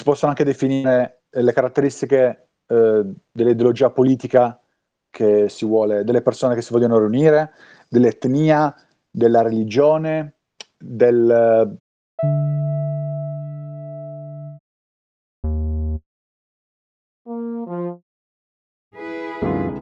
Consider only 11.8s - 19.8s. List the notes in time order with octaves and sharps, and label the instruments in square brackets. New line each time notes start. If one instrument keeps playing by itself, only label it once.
[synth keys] D3 E5
[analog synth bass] D#2
[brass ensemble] A#3
F3
[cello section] E4 G#4 B4
[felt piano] C2 D3 G#3 [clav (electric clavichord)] F#2 E3 F4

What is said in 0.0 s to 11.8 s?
possono anche definire le caratteristiche eh, dell'ideologia politica che si vuole, delle persone che si vogliono riunire, dell'etnia, della religione, del,